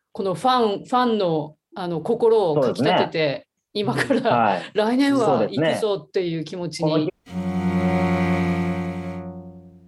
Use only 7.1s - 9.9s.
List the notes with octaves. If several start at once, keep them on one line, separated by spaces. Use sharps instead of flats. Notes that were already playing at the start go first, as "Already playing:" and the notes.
F#2 F3 F#3